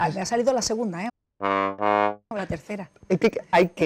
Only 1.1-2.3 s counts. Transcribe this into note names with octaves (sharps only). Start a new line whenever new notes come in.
G2
G#2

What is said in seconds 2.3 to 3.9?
o la tercera. Es que hay que...